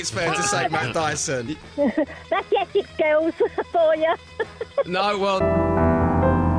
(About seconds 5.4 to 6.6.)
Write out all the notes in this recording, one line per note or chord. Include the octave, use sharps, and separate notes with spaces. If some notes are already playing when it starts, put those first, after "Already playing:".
Already playing: F1 E3 G3 D5 E5
E3
E2 E5
F1
E2 C5